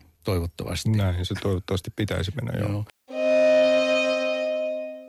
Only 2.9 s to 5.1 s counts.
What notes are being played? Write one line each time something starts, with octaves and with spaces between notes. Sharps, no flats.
C4 D#5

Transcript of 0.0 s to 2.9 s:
toivottavasti. Näin se toivottavasti pitäisi mennä, joo, joo.